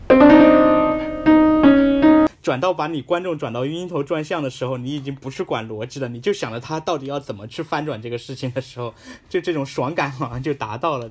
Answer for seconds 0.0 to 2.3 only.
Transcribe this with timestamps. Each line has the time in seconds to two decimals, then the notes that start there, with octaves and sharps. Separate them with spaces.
0.10 C4
0.20 D4
0.29 D#4
0.40 D#4
1.26 D#4
1.63 C#4
2.02 D#4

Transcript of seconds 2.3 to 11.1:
转到把你观众转到晕头转向的时候，你已经不去管逻辑了，你就想着他到底要怎么去翻转这个事情的时候，就这种爽感好像就达到了。